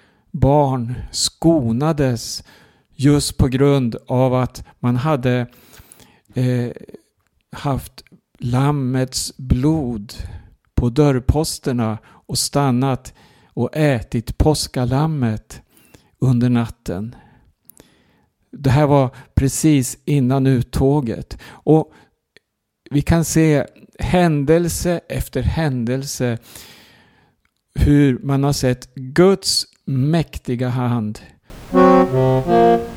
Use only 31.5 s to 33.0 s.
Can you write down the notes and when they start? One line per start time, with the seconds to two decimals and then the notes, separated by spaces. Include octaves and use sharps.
31.73 F#3 C4 F#4
32.09 C3
32.45 F3 A#3